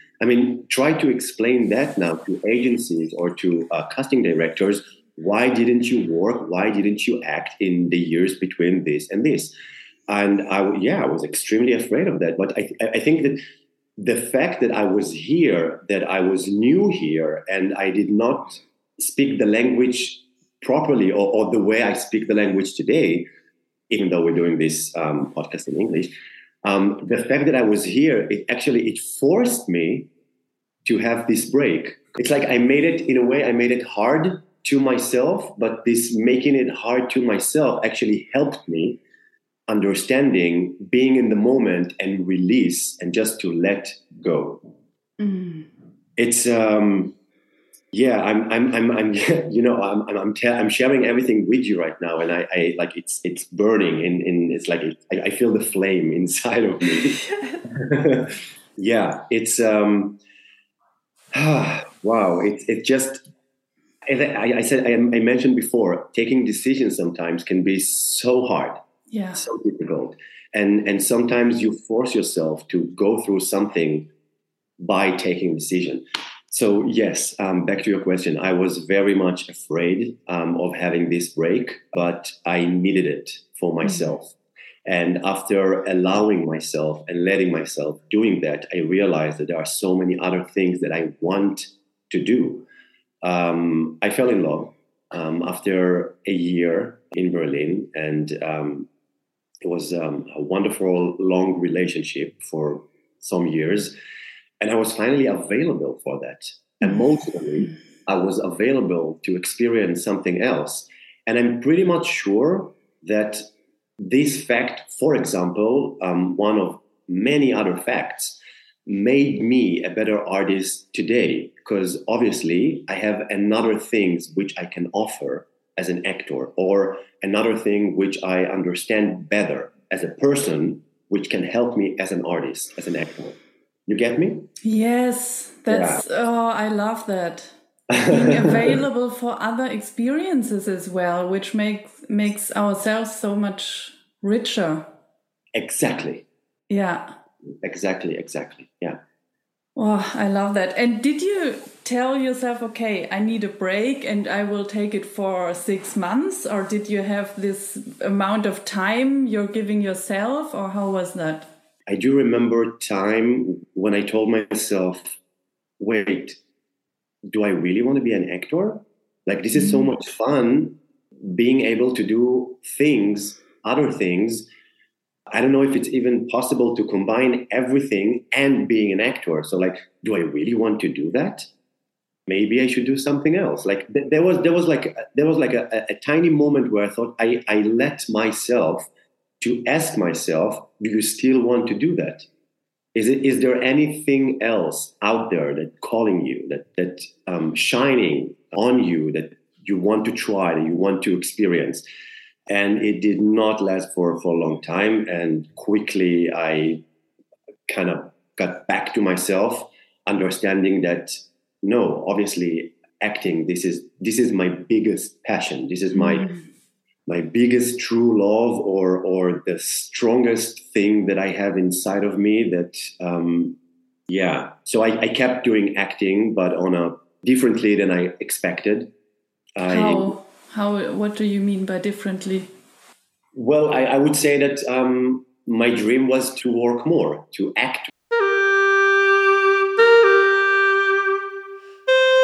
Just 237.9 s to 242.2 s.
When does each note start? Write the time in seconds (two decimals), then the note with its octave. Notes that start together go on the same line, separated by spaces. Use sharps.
238.12 A#4
238.20 G4
239.78 A#4
240.04 G4
241.88 C5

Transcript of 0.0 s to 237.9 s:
I mean, try to explain that now to agencies or to uh, casting directors. Why didn't you work? Why didn't you act in the years between this and this? And I, yeah, I was extremely afraid of that. But I, I think that the fact that I was here, that I was new here, and I did not speak the language properly or, or, the way I speak the language today, even though we're doing this um, podcast in English, um, the fact that I was here, it actually it forced me to have this break. It's like I made it in a way. I made it hard to myself, but this making it hard to myself actually helped me understanding being in the moment and release and just to let go. Mm. It's um, yeah i'm i'm i'm, I'm you know i'm i'm I'm, I'm, sharing everything with you right now and i i like it's it's burning and and it's like it, I, I, feel the flame inside of me. Yeah it's um wow it it just I, I said I, I mentioned before taking decisions sometimes can be so hard yeah. so difficult and and sometimes you force yourself to go through something by taking decision so yes, um, back to your question. I was very much afraid um, of having this break, but I needed it for mm-hmm. myself. Mm-hmm. And after allowing myself and letting myself doing that, I realized that there are so many other things that I want to do. Um, I fell in love um, after a year in Berlin, and um, it was um, a wonderful long relationship for some years and I was finally available for that. Emotionally, I was available to experience something else. And I'm pretty much sure that this fact, for example, um, one of many other facts, made me a better artist today because obviously I have another things which I can offer as an actor or another thing which I understand better as a person which can help me as an artist as an actor you get me yes that's yeah. oh I love that being available for other experiences as well which makes makes ourselves so much richer exactly yeah exactly exactly yeah Oh, I love that. And did you tell yourself, okay, I need a break and I will take it for six months? Or did you have this amount of time you're giving yourself? Or how was that? I do remember a time when I told myself, wait, do I really want to be an actor? Like, this is so mm. much fun being able to do things, other things I don't know if it's even possible to combine everything and being an actor. So, like, do I really want to do that? Maybe I should do something else. Like, th- there was there was like there was like a, a, tiny moment where I thought I I let myself to ask myself, do you still want to do that? Is it is there anything else out there that calling you that that um, shining on you that you want to try that you want to experience? and it did not last for, for a long time and quickly i kind of got back to myself understanding that no obviously acting this is this is my biggest passion this is my mm. My biggest true love or or the strongest thing that i have inside of me that um yeah so i, I kept doing acting but on a differently than i expected How? How? What do you mean by differently? Well, I, I would say that um, my dream was to work more, to act